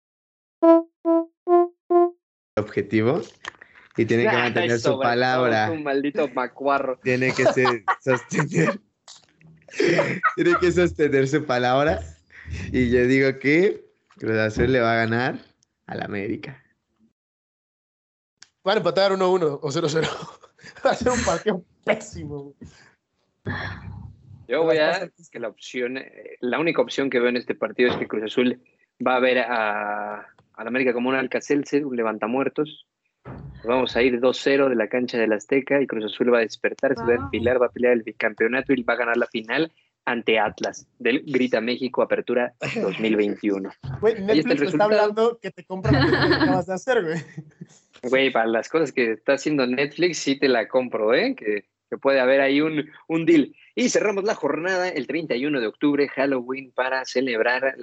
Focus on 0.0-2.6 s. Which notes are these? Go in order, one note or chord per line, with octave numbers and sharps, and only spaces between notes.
E4
E4
F4
F4